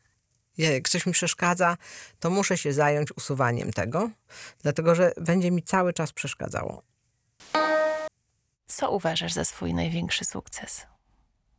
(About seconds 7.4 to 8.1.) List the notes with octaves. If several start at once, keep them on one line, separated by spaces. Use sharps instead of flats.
D#4